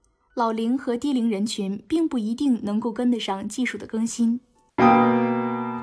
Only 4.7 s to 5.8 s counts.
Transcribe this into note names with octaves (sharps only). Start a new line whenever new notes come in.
B2 A#3 G5 D#6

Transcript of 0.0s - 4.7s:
老龄和低龄人群并不一定能够跟得上技术的更新，